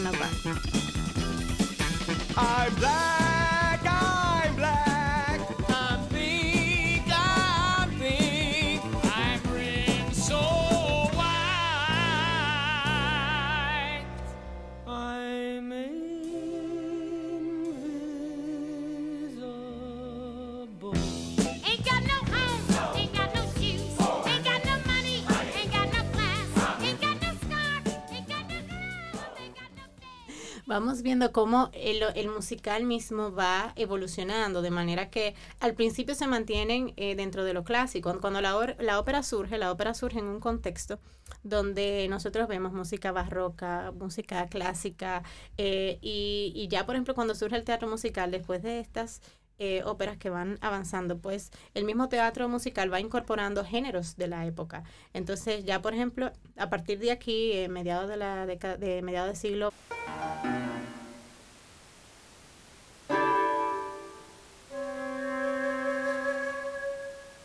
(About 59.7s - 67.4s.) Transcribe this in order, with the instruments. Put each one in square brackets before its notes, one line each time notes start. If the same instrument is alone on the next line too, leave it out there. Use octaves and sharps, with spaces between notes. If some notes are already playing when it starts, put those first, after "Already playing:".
[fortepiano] A#4
D#2
G5
B2
A#2
[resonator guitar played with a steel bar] D4 E4 G4 A4
[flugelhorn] C4 [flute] C#5